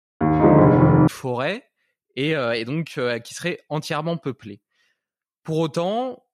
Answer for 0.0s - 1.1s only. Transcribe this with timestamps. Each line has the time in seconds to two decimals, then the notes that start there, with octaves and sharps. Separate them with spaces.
0.21 D#2
0.40 D3 F3 G#3 D#4
0.58 F1
0.78 F2 D#3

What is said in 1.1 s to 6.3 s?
forêt et, et donc qui serait entièrement peuplée. Pour autant,